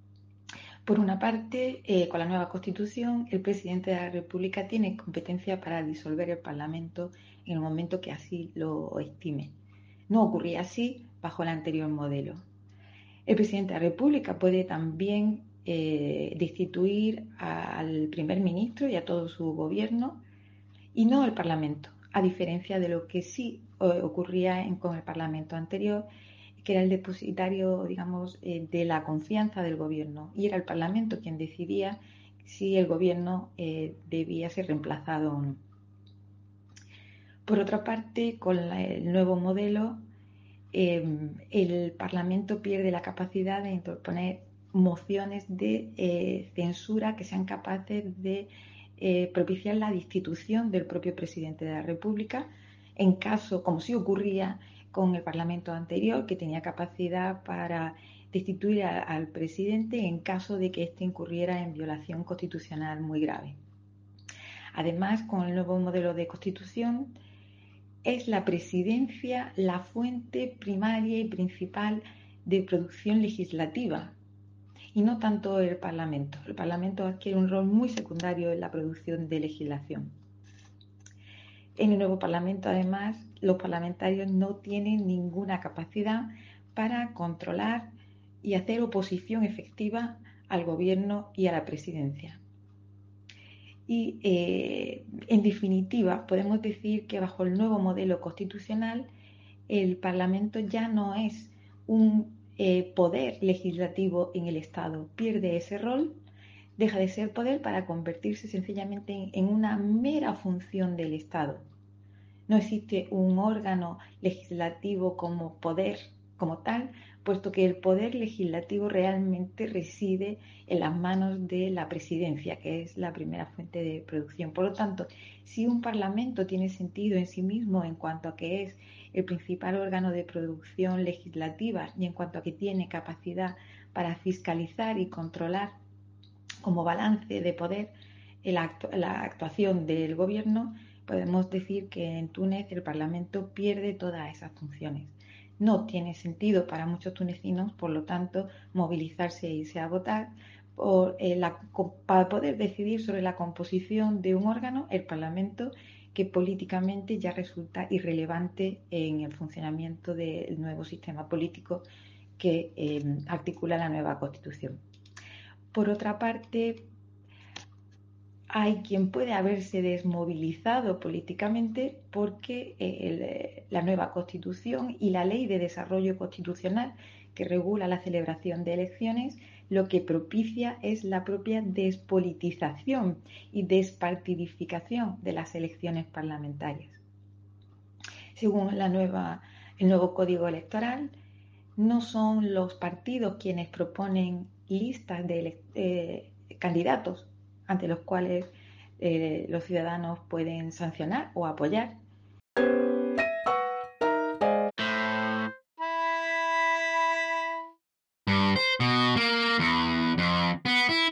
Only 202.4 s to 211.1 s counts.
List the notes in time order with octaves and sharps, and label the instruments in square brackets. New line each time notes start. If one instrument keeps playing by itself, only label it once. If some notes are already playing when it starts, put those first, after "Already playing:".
[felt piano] B3 C#4 G4 B4 C5 G#6
E5 A#6 D#7
B4 F#5 C#6 E6
D#4 A#4 E5 A#5
G#3 C5 D5 D#5 F5 G#5
[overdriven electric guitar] A2 [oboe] C5
[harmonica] E4 B5
[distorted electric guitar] G2
C5
B2
A#3
E2
F2
B3
E4